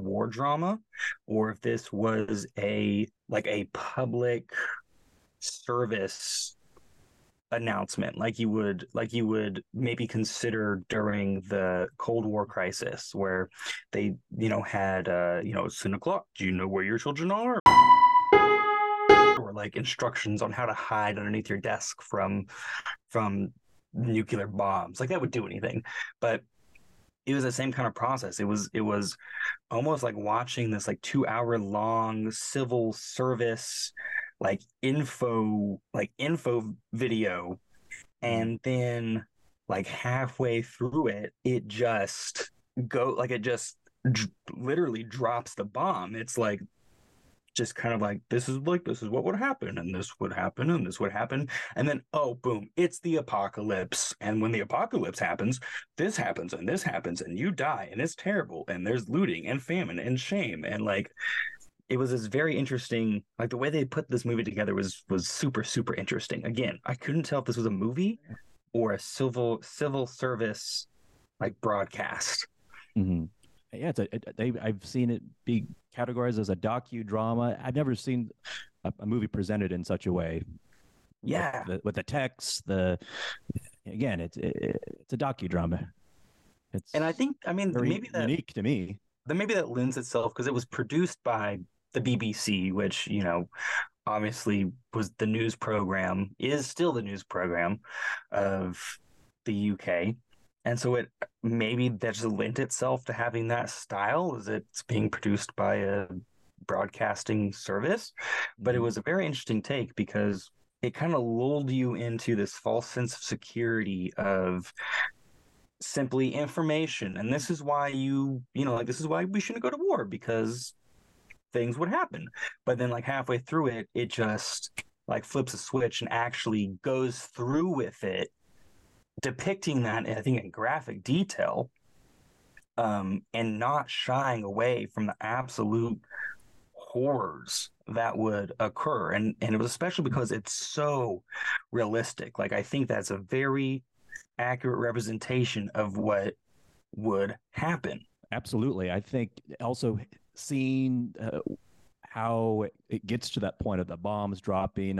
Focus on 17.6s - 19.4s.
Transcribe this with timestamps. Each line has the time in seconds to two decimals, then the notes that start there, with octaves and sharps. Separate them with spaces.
17.66 B5
18.33 G#4
19.09 G#4